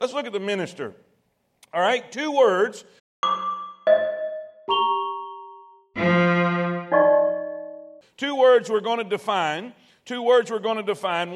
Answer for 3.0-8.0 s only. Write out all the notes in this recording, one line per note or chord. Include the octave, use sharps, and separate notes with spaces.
D6
D#5
G4 A#5 C#6 F7 G7
F3
D#4 D5 D#5 C#6